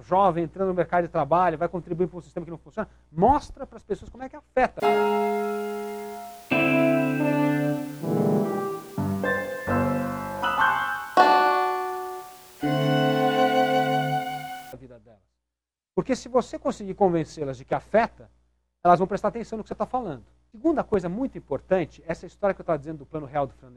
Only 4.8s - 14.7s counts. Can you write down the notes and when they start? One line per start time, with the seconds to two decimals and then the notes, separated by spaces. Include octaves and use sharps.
4.82 G#3 F5 G#5 A#5 E6
6.52 D3 C4 E4
7.20 D4
8.03 A#2 D3 E3 G3 G#3
8.42 G4
8.98 G2
9.24 C5 A6
9.67 G1 C5 E6
10.42 B5 D#6 E6 F#6 F#7
10.57 G#5 A5 C6 C#6 F#6 G6
11.17 D4 F#4
12.63 D3 A3 C4 F#5 F#6